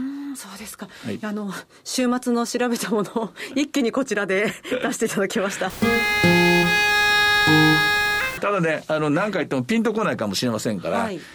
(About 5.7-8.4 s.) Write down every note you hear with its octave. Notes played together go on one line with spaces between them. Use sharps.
A#3 G#4
F3
G#4
D#3
C5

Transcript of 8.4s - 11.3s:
ただね、あの、何回言ってもピンとこないかもしれませんから、はい、